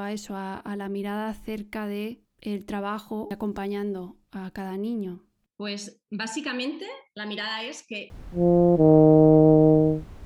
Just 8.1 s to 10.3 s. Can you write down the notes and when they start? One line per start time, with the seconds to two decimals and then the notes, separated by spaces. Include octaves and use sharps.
8.34 F3
8.78 D#3